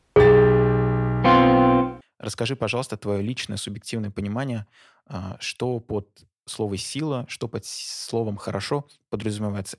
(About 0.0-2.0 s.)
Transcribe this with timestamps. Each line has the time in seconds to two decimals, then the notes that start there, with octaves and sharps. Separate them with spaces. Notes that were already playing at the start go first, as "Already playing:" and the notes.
0.16 B1 G4 G#4 A6
1.24 B3 C4 F4